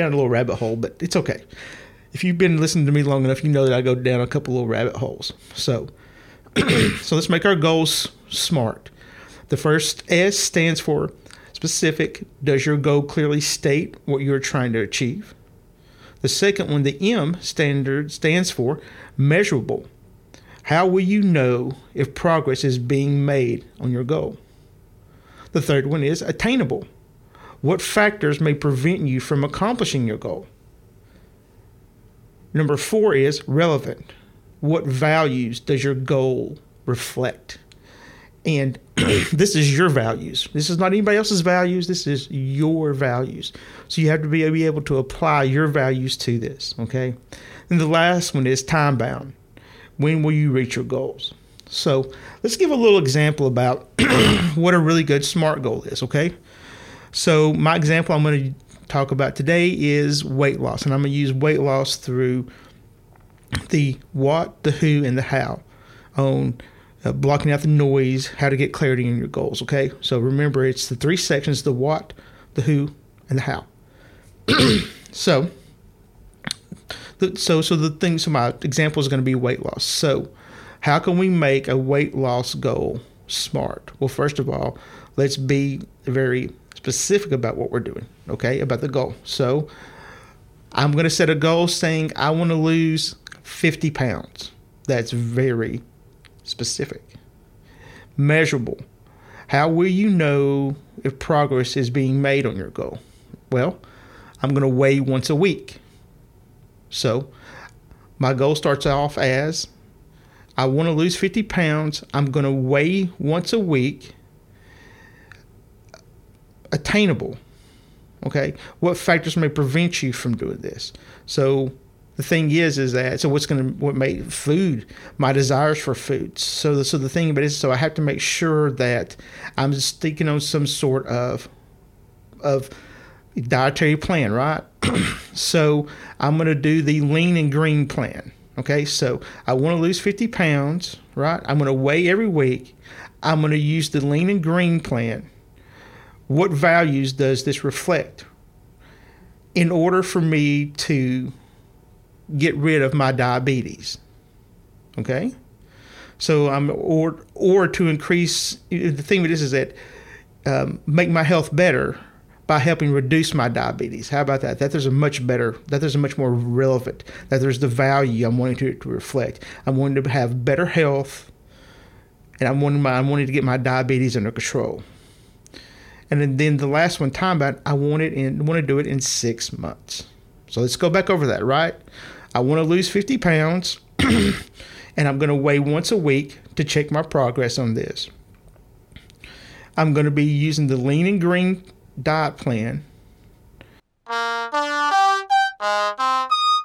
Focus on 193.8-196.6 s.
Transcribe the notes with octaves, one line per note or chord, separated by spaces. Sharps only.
A#3
D4
G4
G5
G#3
C4
D#6